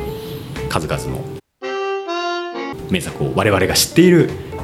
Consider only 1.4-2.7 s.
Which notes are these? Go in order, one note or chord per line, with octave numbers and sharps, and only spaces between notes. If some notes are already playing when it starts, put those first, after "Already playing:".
C4 G4
F4
F3 A#3 C#4